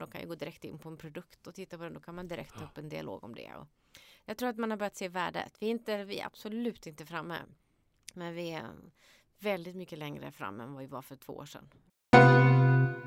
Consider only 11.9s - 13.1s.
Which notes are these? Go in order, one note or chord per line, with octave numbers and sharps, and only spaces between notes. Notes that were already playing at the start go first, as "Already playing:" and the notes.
C3 B3 F4 F#5